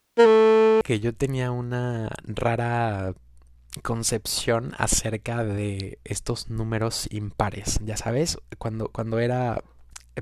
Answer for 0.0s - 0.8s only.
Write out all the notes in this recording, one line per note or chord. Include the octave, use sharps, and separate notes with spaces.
A#3
A3